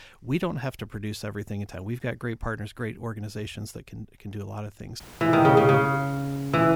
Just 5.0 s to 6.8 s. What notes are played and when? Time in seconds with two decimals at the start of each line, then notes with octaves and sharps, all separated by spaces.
5.21 E3
5.33 D#3
5.45 C#3
5.57 C#3
5.69 C#3
6.53 E3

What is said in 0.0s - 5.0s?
we don't have to produce everything in time. We've got great partners, great organizations that can can do a lot of things.